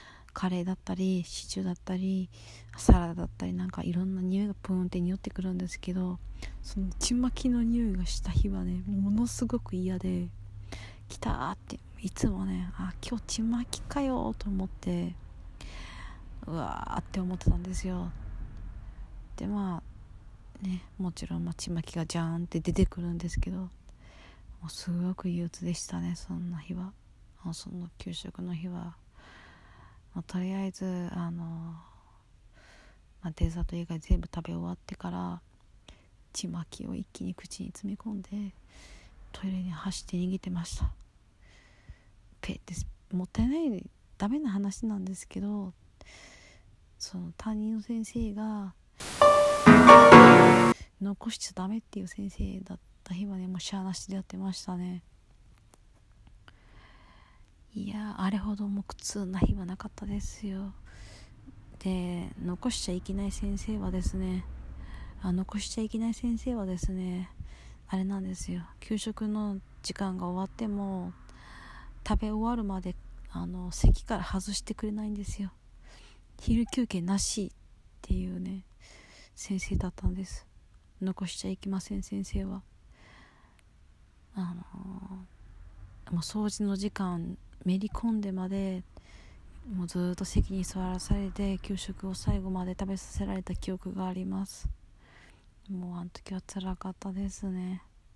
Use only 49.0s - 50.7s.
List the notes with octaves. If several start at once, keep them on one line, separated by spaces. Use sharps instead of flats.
D5
E2 G#2
A#4 D5 C#6 D6
A#2 D3 F#3 A#3 B4 C#5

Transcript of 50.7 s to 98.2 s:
残しちゃダメっていう先生だった日はねもうしゃあなしでやってましたね。いやあれほども苦痛な日はなかったですよ。で残しちゃいけない先生はですねあ残しちゃいけない先生はですねあれなんですよ。給食の時間が終わっても食べ終わるまであの席から外してくれないんですよ。昼休憩なしっていうね先生だったんです。残しちゃいけません先生は。あのもう掃除の時間めり込んでまでもうずっと席に座らされて給食を最後まで食べさせられた記憶があります。もうあの時は辛かったですね。